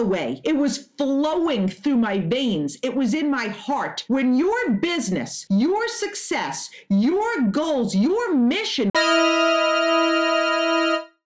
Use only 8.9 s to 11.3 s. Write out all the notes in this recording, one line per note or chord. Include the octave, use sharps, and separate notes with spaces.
E4 D#5 F6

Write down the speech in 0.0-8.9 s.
away. It was flowing through my veins. It was in my heart. When your business, your success, your goals, your mission